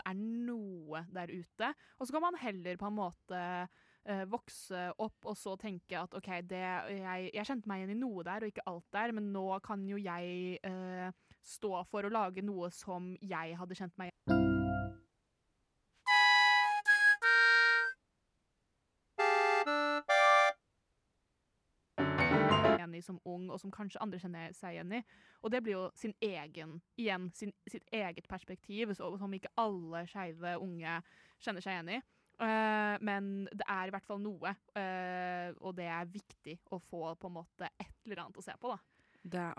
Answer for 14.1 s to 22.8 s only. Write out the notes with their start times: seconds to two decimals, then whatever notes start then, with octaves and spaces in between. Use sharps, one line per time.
14.27 B1 G2 C4 E4 F5 F6
16.08 G#5 B5
16.87 G#5 G#6
17.23 A#4 G6
19.19 G4 G#4 F5 A5
19.66 D4 E6
20.09 D5 F5 G5 D6
21.98 F#2 D3
22.18 E2 C#7
22.31 D3 D#3 G3 A3
22.49 G1 D2 C6 F7
22.63 F#2 G#3 A3 E4 F4